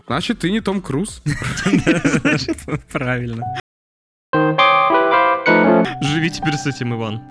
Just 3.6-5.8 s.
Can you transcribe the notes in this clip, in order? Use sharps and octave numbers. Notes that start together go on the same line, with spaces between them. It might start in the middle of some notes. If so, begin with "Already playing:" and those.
D#3 C5
C#5 G5 C6 D6 D#6
E4 G4 B4
C5 F5 B5 D6
F3 A3 D#4 B4 F#6 C#7
F3 A3 C#4